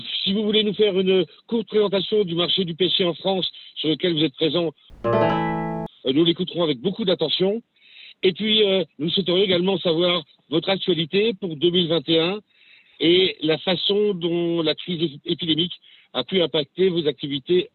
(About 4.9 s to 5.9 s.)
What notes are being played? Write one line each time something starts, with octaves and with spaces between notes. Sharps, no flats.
A#2
A3
E3
E4